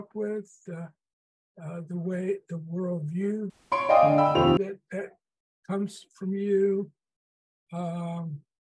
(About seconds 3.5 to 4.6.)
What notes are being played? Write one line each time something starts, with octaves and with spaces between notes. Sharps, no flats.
C#5 C6 D7
D5 D#5 F5 G5 G#5 D#6
D3
G5 B5 E6
F1 D#2 F4 G4 C5 F7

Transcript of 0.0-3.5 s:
up with, uh, uh, the way, the worldview